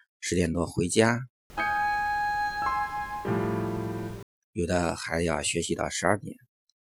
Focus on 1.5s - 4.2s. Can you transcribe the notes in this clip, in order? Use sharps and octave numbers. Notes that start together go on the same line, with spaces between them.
G#5 D#6 G6 C#7
C6 E6
A2 F3 G3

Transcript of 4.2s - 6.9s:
有的还要学习到十二点。